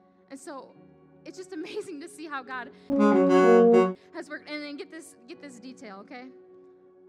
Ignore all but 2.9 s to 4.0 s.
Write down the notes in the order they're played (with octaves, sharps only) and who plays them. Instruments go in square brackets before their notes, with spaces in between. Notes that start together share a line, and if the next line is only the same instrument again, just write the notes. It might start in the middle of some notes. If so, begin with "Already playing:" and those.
Already playing: [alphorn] C#4
[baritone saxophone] G#3
F#3
F#3
[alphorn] A#3
[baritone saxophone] F#3